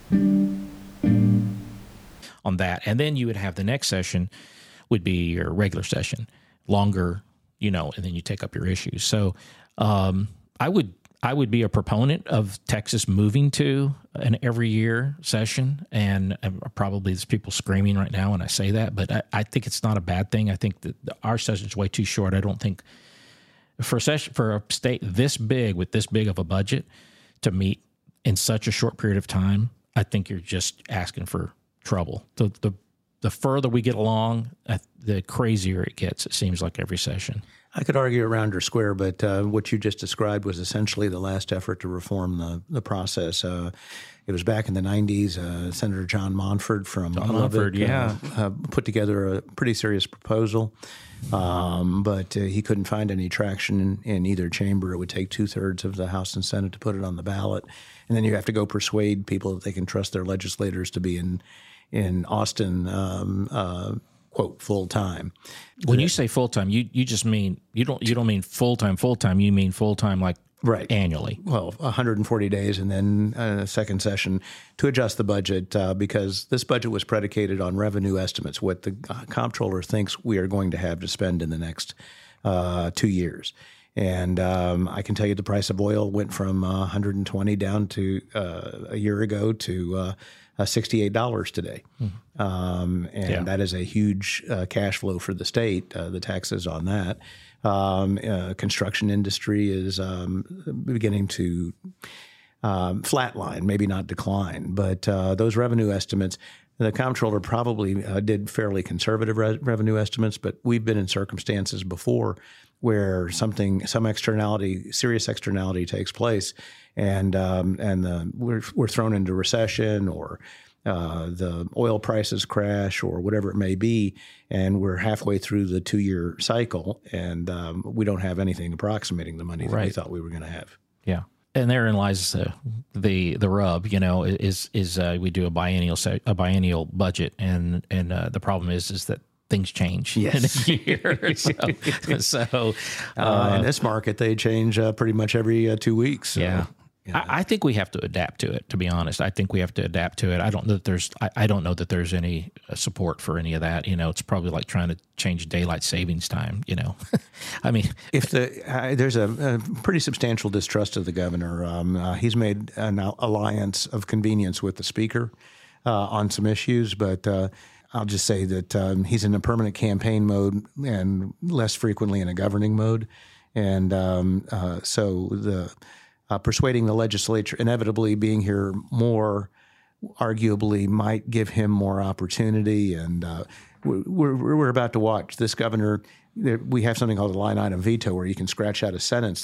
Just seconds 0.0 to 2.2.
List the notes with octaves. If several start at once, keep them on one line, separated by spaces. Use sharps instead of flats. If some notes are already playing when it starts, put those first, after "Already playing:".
D#3 G3 D4
A2 G3 A#3 D4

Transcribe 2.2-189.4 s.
on that. And then you would have the next session would be your regular session longer you know and then you take up your issues. So um, i would I would be a proponent of Texas moving to an every year session, and, probably there's people screaming right now when I say that, but I, I think it's not a bad thing. I think that our session is way too short. I don't think for a session for a state this big with this big of a budget to meet in such a short period of time, I think you're just asking for trouble. The the the further we get along, the crazier it gets. It seems like every session. I could argue around or square, but uh, what you just described was essentially the last effort to reform the, the process. Uh, it was back in the 90s. Uh, Senator John Montford from John Montford, uh, yeah. Uh, put together a pretty serious proposal, um, but uh, he couldn't find any traction in, in either chamber. It would take two thirds of the House and Senate to put it on the ballot. And then you have to go persuade people that they can trust their legislators to be in, in Austin. Um, quote full time. When you say full time, you you just mean you don't you don't mean full time full time. You mean full time like right annually. Well, 140 days, and then a second session to adjust the budget uh, because this budget was predicated on revenue estimates, what the uh, comptroller thinks we are going to have to spend in the next uh, two years. And um, I can tell you the price of oil went from uh, 120 down to uh, a year ago to uh, $68 today. Mm-hmm. Um, and yeah. that is a huge uh, cash flow for the state, uh, the taxes on that. Um, uh, construction industry is um, beginning to um, flatline, maybe not decline, but those revenue estimates the comptroller probably uh, did fairly conservative re- revenue estimates, but we've been in circumstances before where something, some externality, serious externality takes place, and um, and the, we're we're thrown into recession or uh, the oil prices crash or whatever it may be, and we're halfway through the two year cycle, and um, we don't have anything approximating the money that right. we thought we were going to have. Yeah and therein lies uh, the the rub. You know, is is uh, we do a biennial a biennial budget, and and uh, the problem is is that things change yes. in a year. so, so uh, in this market, they change uh, pretty much every uh, two weeks. So. Yeah, I, I, think we have to adapt to it. To be honest, I think we have to adapt to it. I don't know that there's. I, I don't know that there's any uh, support for any of that. You know, it's probably like trying to change daylight savings time. You know, I mean, if the uh, there's a, a, pretty substantial distrust of the governor. Um, uh, he's made an alliance of convenience with the speaker uh, on some issues, but. Uh, I'll just say that um, he's in a permanent campaign mode and less frequently in a governing mode, and um, uh, so the uh, persuading the legislature, inevitably being here more, arguably might give him more opportunity. And uh, we're, we're about to watch this governor. We have something called a line item veto where you can scratch out a sentence